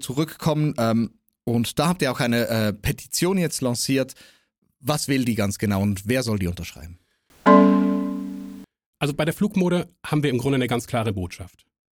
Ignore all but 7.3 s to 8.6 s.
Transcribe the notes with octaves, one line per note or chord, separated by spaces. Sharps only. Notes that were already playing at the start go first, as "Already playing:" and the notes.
G3 B3 C#4 A4 D5 C6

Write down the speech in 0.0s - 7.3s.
zurückkommen. Ähm, und da habt ihr auch eine äh, Petition jetzt lanciert. Was will die ganz genau und wer soll die unterschreiben?